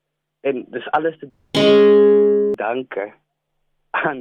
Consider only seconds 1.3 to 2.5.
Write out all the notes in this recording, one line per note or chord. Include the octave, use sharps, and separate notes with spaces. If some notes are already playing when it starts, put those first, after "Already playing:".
G#3 C#4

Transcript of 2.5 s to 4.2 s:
danke aan